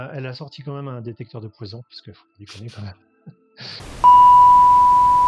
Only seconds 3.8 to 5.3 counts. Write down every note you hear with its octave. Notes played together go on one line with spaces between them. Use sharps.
B5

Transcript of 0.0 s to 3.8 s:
Elle a sorti quand même un détecteur de poison, puisque faut pas déconner quand même.